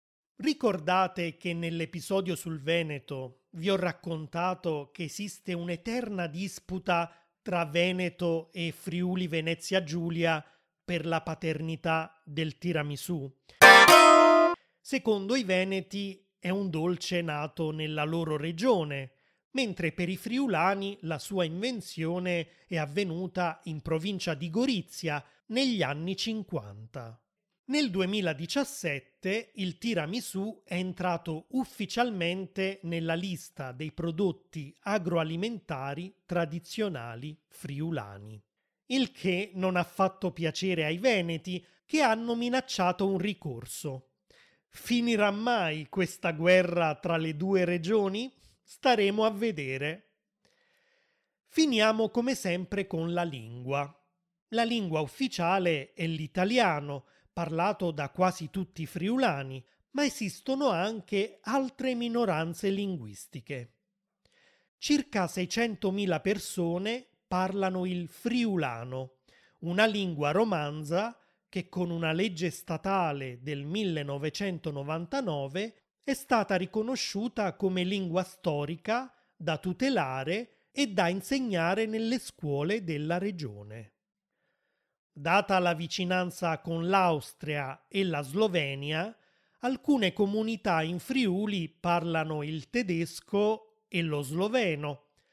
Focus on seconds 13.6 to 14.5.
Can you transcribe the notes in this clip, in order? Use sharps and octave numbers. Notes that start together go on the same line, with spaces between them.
G3 A#3 C4 G5 A5 C6
D#4 F4 D#5 E5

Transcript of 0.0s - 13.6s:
Ricordate che nell'episodio sul Veneto vi ho raccontato che esiste un'eterna disputa tra Veneto e Friuli Venezia Giulia per la paternità del tiramisù.